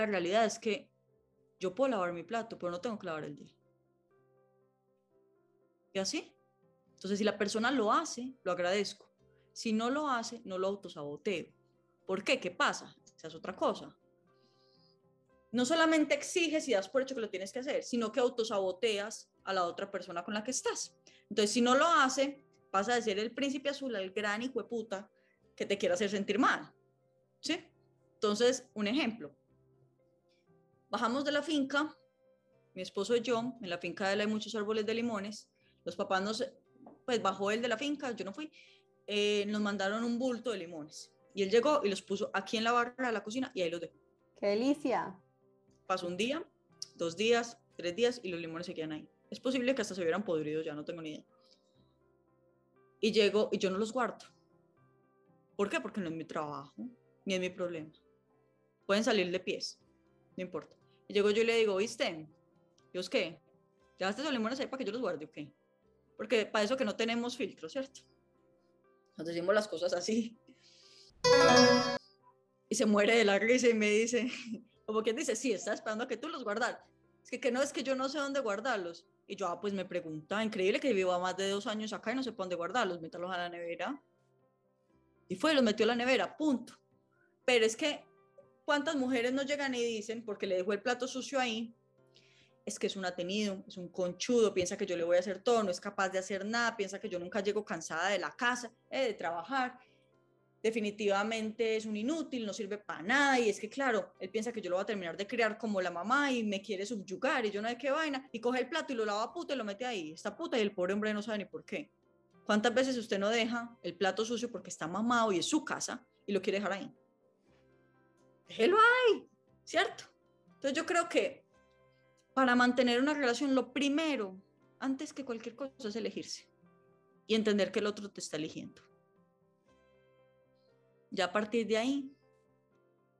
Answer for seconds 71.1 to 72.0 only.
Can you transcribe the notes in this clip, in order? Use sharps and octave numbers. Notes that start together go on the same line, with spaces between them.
B4
C#4
E4
B3
C#5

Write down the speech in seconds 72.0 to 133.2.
Y se muere de la risa y me dice, como quien dice, sí, está esperando a que tú los guardas. Es que, que no es que yo no sé dónde guardarlos. Y yo, ah, pues me pregunta, increíble que viva más de dos años acá y no sé dónde guardarlos, métalos a la nevera. Y fue, los metió a la nevera, punto. Pero es que, ¿cuántas mujeres no llegan y dicen, porque le dejó el plato sucio ahí, es que es un atenido, es un conchudo, piensa que yo le voy a hacer todo, no es capaz de hacer nada, piensa que yo nunca llego cansada de la casa, eh, de trabajar, definitivamente es un inútil, no sirve para nada y es que claro, él piensa que yo lo voy a terminar de criar como la mamá y me quiere subyugar y yo no sé qué vaina y coge el plato y lo lava puta y lo mete ahí, está puta y el pobre hombre no sabe ni por qué. ¿Cuántas veces usted no deja el plato sucio porque está mamado y es su casa y lo quiere dejar ahí? Déjelo ahí, ¿cierto? Entonces yo creo que para mantener una relación lo primero, antes que cualquier cosa, es elegirse y entender que el otro te está eligiendo. Ya a partir de ahí,